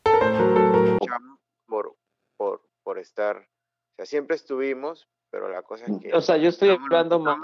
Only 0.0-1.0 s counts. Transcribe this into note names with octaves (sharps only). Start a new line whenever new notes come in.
A4
A#4
A2 C5
F#3 A#4
F#3 A4
A2 A#4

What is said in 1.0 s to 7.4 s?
luchamos por, por, por estar, o sea, siempre estuvimos, pero la cosa es que o sea, yo estoy estamos hablando más